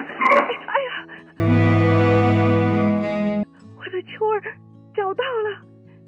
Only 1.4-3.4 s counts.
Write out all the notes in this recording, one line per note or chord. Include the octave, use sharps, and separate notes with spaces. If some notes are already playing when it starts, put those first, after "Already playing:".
Already playing: G#2 E3
B3
G#3
G#3